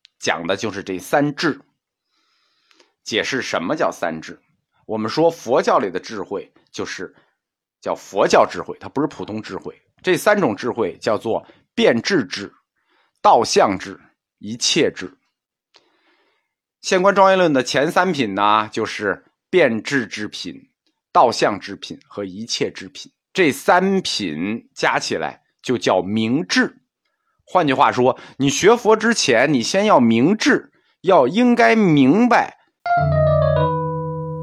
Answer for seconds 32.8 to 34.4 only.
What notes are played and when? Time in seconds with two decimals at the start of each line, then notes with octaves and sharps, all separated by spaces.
32.86 F5
32.97 F2 D3 E5
33.12 D#5
33.27 D5
33.42 C#5
33.56 D#3 B4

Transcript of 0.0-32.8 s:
讲的就是这三智，解释什么叫三智。我们说佛教里的智慧就是叫佛教智慧，它不是普通智慧。这三种智慧叫做变智智、道相智、一切智。现观庄严论的前三品呢，就是变质之品、道相之品和一切之品。这三品加起来就叫明智。换句话说，你学佛之前，你先要明智，要应该明白